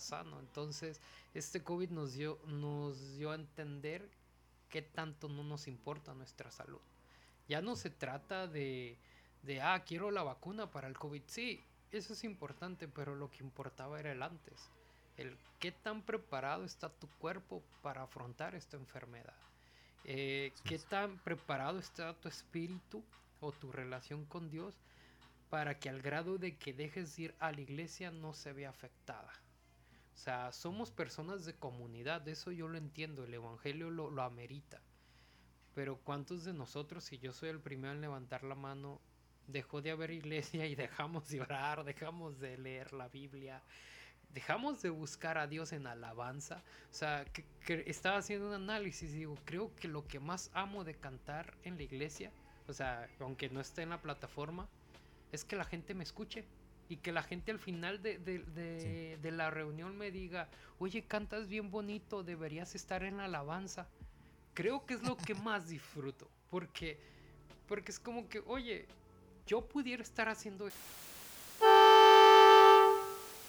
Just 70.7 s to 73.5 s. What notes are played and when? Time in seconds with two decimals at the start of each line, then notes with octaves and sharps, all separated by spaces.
71.63 G4 A4